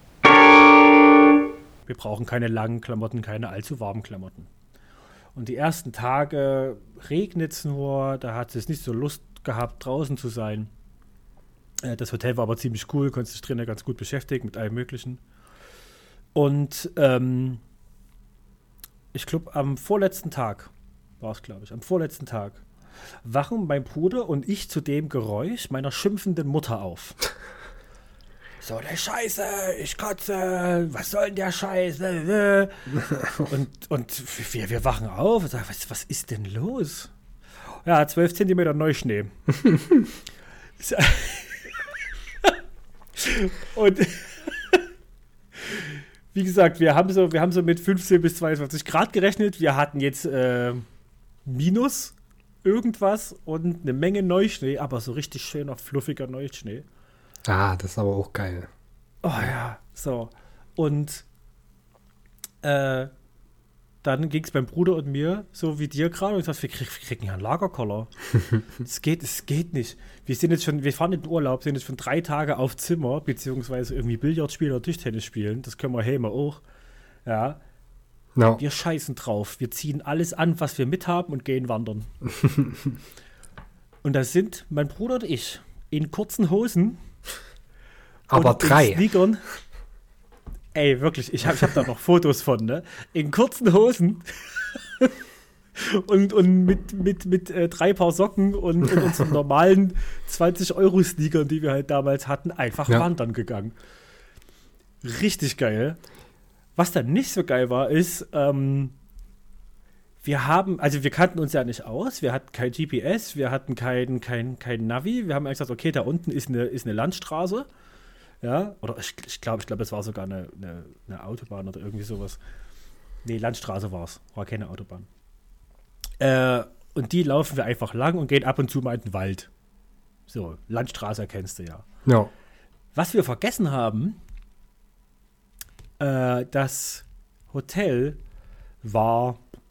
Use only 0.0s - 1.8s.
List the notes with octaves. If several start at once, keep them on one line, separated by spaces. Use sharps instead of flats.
D4 G4 A4 A#4 C#5